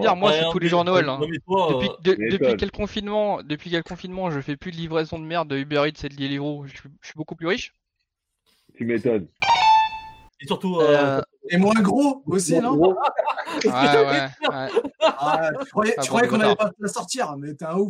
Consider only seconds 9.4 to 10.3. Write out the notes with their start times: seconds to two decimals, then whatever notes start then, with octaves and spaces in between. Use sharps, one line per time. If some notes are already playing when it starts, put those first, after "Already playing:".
9.43 G5
9.50 A#5
9.56 F#5
9.62 A5